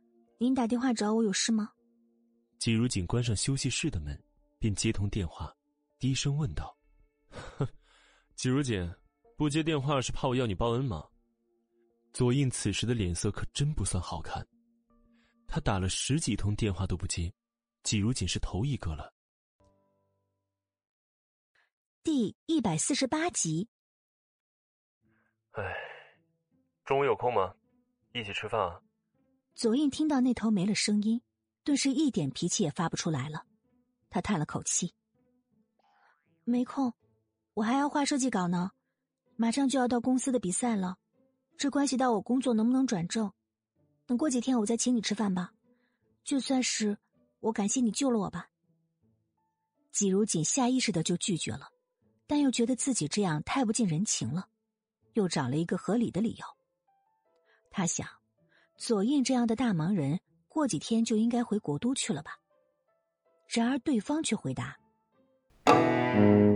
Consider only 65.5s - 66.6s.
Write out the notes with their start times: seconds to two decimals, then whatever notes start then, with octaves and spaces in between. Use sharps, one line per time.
65.67 B2 D3 E3
66.14 G#2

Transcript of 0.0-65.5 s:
您打电话找我有事吗？季如锦关上休息室的门，便接通电话，低声问道：“哼，季如锦，不接电话是怕我要你报恩吗？”左印此时的脸色可真不算好看，他打了十几通电话都不接，季如锦是头一个了。第一百四十八集。哎，中午有空吗？一起吃饭啊！左印听到那头没了声音，顿时一点脾气也发不出来了。他叹了口气：“没空，我还要画设计稿呢，马上就要到公司的比赛了。”这关系到我工作能不能转正，等过几天我再请你吃饭吧，就算是我感谢你救了我吧。季如锦下意识的就拒绝了，但又觉得自己这样太不近人情了，又找了一个合理的理由。他想，左印这样的大忙人，过几天就应该回国都去了吧。然而对方却回答：“